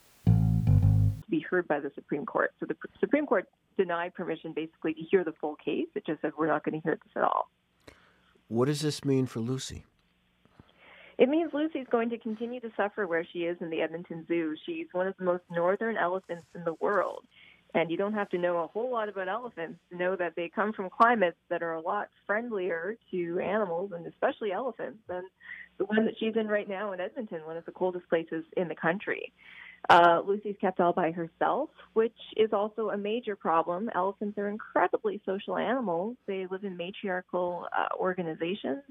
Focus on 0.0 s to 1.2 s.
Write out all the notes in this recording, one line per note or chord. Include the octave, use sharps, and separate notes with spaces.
A1
G1
G#1